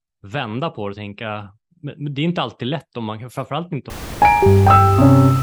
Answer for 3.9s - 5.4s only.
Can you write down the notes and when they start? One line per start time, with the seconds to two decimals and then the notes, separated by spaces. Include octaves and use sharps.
4.22 G#5 A#5 D7
4.42 G2 G4
4.66 G5 D#6 E6
4.98 C3 C#4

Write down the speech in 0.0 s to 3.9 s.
vända på det och tänka, men det är inte alltid lätt om man, framförallt inte